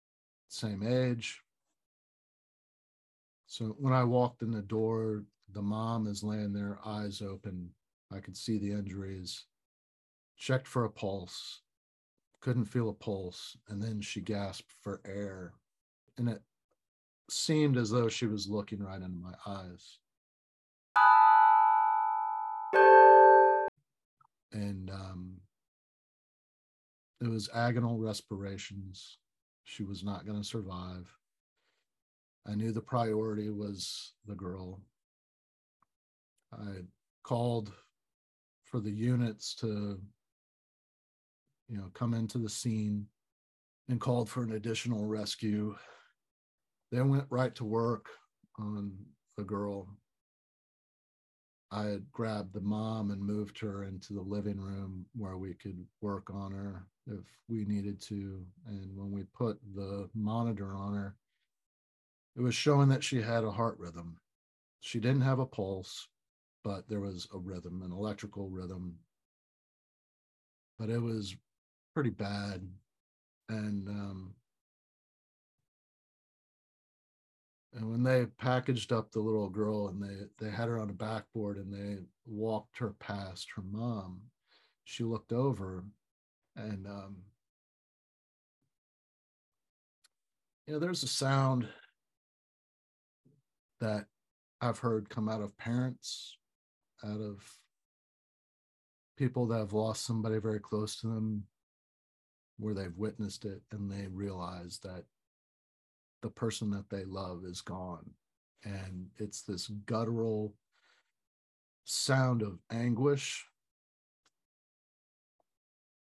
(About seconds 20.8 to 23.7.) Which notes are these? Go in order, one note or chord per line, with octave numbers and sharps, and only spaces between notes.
G#5 A5 B5 D#6 E6 F#6
G4 A4 C5 D5 A5 G6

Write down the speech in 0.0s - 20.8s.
same age. So when I walked in the door, the mom is laying there, eyes open. I could see the injuries. Checked for a pulse, couldn't feel a pulse. And then she gasped for air. And it seemed as though she was looking right into my eyes.